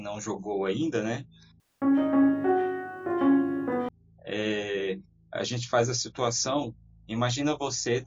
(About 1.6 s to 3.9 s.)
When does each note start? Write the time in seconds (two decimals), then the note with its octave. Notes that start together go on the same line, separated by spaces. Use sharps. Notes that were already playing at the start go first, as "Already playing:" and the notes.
1.82 C#4
1.97 D#4
2.13 C#4
2.44 F#4
3.06 F4
3.21 C#4
3.68 B3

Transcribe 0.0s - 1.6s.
não jogou ainda, né?